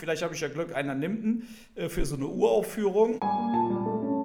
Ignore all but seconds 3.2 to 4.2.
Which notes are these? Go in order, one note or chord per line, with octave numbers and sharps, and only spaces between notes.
G3 G#5
A#3
A#2 A5
G3
A3
C#4